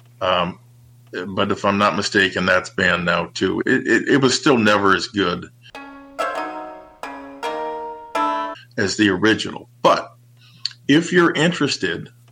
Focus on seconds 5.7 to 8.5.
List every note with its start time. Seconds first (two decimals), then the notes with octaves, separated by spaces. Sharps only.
5.75 C#4
6.19 C5 C#5 E5 F5
6.35 F#3 D#4
7.03 C#3
7.43 D#3 A#3 A#4
8.15 A3 D4 E4